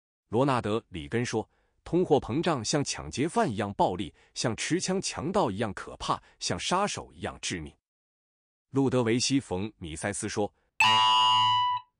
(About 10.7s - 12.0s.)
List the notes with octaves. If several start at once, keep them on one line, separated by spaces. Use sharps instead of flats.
A5 B5